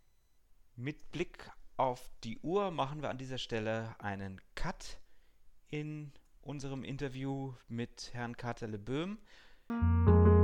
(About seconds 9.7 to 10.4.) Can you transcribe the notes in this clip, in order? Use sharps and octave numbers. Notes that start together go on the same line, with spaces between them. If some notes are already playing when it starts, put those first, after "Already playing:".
Already playing: A#3
F2
F2 G#3
G#3